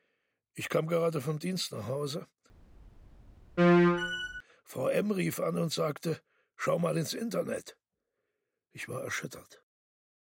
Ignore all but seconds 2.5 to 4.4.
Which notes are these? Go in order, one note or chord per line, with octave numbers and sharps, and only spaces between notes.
F3
F#6